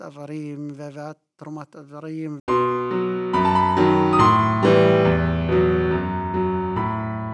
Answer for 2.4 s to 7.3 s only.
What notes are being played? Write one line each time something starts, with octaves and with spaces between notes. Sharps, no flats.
B2 C6
F#3
F#2 B5
A5
B5
D#3 F#3
D#6
A2 C6
E3 G3
E2
B2 F#3
F#2
F#3
A2 B5